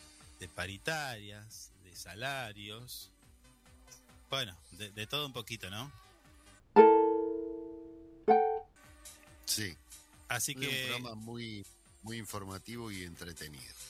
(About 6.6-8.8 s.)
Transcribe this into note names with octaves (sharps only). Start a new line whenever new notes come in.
E4 A4 A#4 A5
A4 F#5 G5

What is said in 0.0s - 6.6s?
de paritarias, de salarios. Bueno, de, de todo un poquito, ¿no?